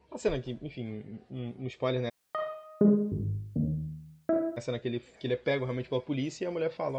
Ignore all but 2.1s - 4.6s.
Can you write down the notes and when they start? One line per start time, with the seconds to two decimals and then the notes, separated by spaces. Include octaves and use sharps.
2.35 D#5
2.81 G#3
3.12 G#1
3.56 D#2
4.29 E4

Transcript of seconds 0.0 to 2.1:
A cena que, enfim, um, um spoiler, né?